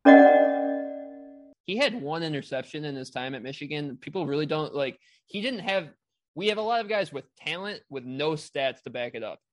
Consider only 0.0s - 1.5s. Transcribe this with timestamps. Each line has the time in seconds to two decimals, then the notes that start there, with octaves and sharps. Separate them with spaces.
0.05 C#4 A#4 D5 D#5 F#5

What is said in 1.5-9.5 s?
He had one interception in his time at Michigan. People really don't like, he didn't have, we have a lot of guys with talent with no stats to back it up.